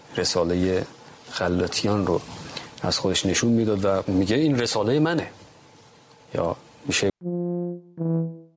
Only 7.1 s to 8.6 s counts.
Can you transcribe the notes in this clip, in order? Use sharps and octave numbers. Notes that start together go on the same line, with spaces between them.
F3
E3